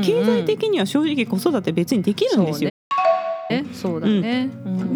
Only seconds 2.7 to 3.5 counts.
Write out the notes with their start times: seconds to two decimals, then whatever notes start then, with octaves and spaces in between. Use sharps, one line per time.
2.91 C#6
2.98 F#5
3.05 E5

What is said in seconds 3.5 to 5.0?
そうね。そうだね。うん。